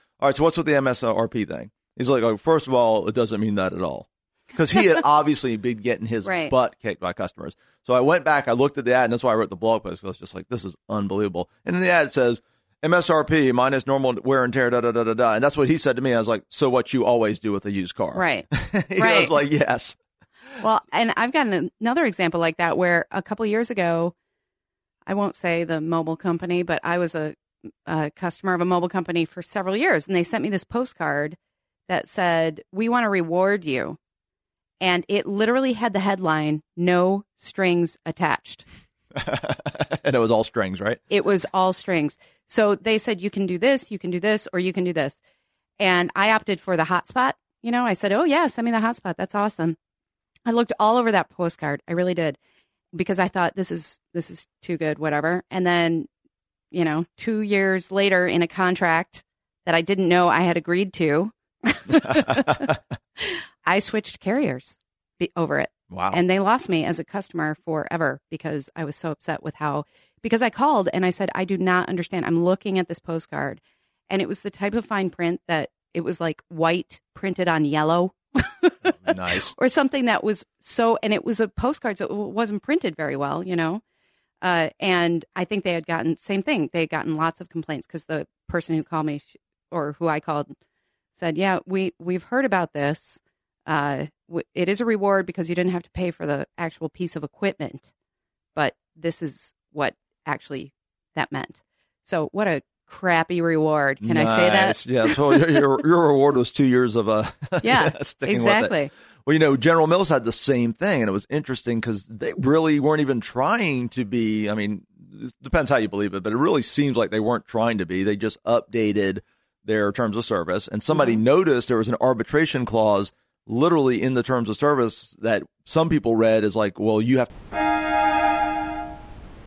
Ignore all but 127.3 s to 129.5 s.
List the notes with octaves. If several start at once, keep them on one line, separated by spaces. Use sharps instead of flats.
D#4 F5 G#5